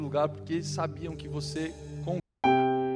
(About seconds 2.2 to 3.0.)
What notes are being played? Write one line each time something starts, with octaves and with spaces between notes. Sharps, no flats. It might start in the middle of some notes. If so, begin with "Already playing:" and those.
C3 G5